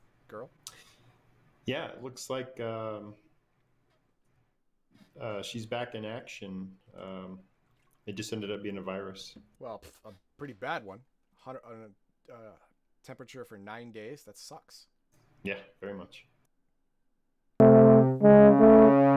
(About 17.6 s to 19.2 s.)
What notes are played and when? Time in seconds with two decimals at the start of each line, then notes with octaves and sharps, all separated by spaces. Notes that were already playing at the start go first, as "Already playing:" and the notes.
Already playing: C3 A3
18.22 C#3 G#3
18.60 A3